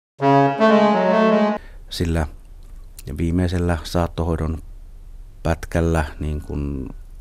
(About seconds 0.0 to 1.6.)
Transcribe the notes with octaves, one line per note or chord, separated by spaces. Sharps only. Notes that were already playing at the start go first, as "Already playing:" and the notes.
C#3
A3
G#3
F#3
A3
G#3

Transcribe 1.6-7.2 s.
sillä viimeisellä saattohoidon pätkällä, niin kuin